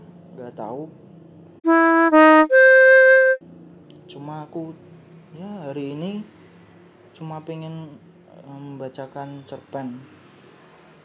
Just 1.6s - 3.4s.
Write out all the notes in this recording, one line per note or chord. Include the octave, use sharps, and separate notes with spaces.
E4
D#4
C5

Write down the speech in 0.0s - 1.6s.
Gak tahu,